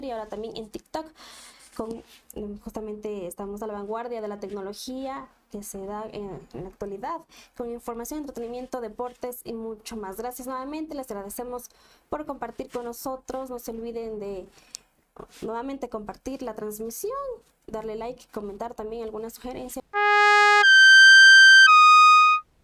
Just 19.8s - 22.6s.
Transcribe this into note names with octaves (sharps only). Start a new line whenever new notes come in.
G#4
G6
D#6